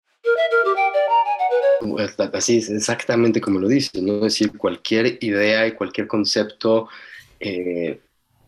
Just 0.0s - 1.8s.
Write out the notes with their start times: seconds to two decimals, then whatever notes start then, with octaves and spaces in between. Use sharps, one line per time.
0.24 A#4
0.36 E5
0.50 A#4
0.64 G4
0.76 G5
0.93 D5
1.09 A#5
1.25 G#5
1.39 F#5
1.50 B4
1.62 C#5